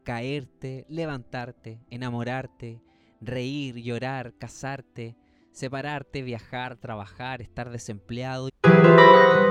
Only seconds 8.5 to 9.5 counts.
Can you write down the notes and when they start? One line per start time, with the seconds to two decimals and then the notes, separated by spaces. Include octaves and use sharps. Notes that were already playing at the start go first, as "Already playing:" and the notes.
8.64 E3 F#3 E4 G4 G#4 B4
8.84 F4 B4 C5 E5
8.98 B5 C#6 D6 E6 A#6
9.13 F#5 C6 D#6 G6 A#6
9.31 G3 B4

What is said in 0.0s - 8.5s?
caerte, levantarte, enamorarte, reír, llorar, casarte, separarte, viajar, trabajar, estar desempleado